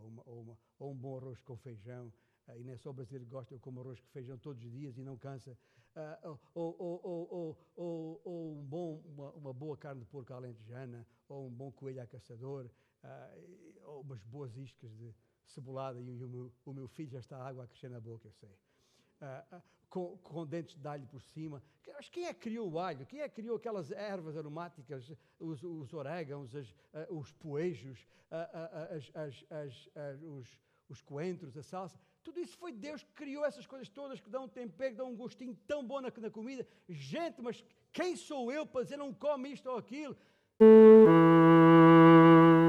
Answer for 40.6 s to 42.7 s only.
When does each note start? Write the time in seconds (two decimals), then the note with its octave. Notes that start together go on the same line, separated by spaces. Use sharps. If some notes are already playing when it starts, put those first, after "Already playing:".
Already playing: A3
41.12 E3